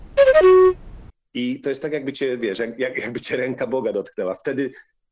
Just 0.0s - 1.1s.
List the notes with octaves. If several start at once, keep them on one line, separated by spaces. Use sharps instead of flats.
C#5
C5
D#5
F#4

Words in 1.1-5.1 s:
i to jest tak, jakby cię, wiesz, jak, jakby cię ręka Boga dotknęła. Wtedy